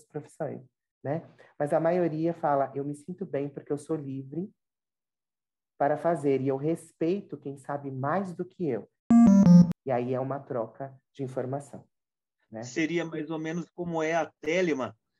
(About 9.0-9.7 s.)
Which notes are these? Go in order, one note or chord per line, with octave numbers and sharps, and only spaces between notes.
A#3
G3
F3